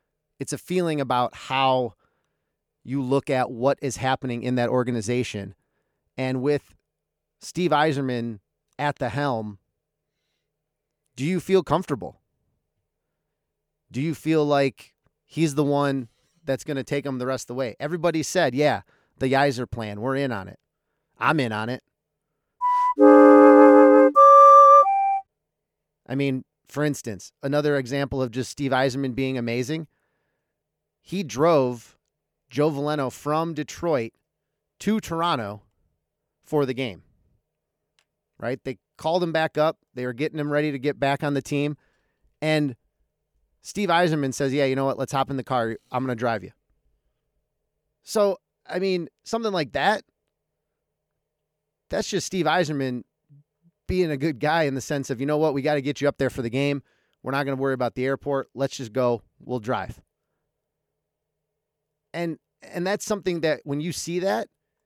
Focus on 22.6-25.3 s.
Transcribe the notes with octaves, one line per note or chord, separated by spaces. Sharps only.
B5
D4 G#4 C5
C#5 D6
G5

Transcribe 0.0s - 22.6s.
It's a feeling about how you look at what is happening in that organization. And with Steve Yzerman at the helm, do you feel comfortable? Do you feel like he's the one that's going to take them the rest of the way? Everybody said, yeah, the Yzer plan, we're in on it. I'm in on it.